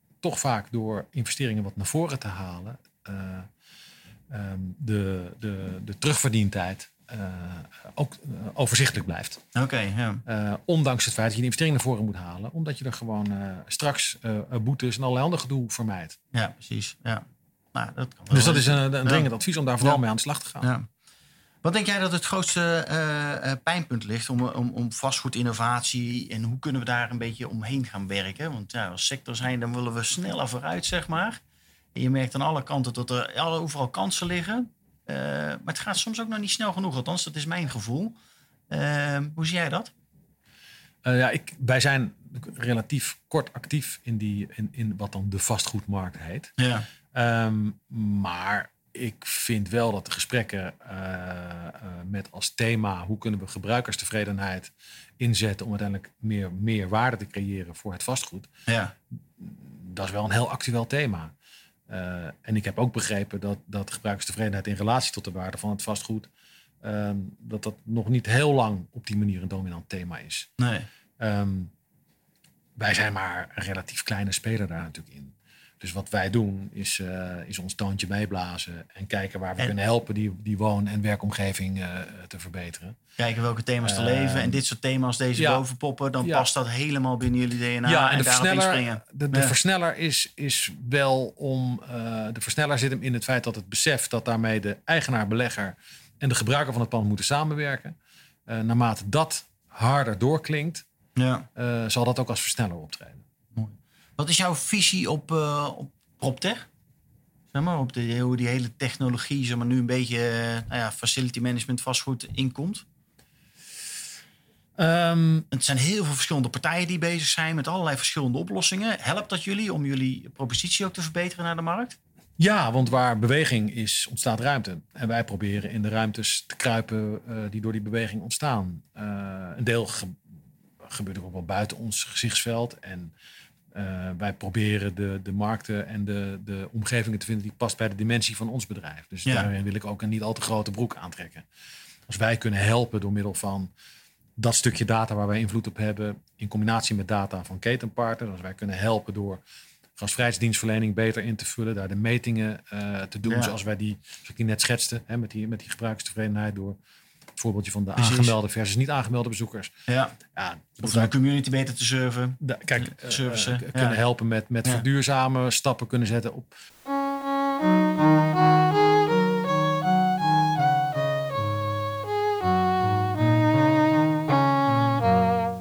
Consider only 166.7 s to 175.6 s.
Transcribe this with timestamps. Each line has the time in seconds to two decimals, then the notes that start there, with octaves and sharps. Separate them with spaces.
166.87 C#4
167.24 C#4
167.61 F#3 D#4
167.98 D#3 D#4
168.36 D#3 F#4
168.72 D#3 G#4
169.09 F#3 A#4
169.46 D#3 C#5
169.83 F#3 F#5
170.20 D#3 G#5
170.58 C#3 F#5
170.95 C#3 D#5
171.32 G#2 C#5
172.06 G#4
172.42 F#2 F#4
172.80 G#2
173.17 A#2 D#4
173.53 C#3
173.91 D#3
174.28 C#3 C#4
174.65 A#2
175.02 F#2 A#3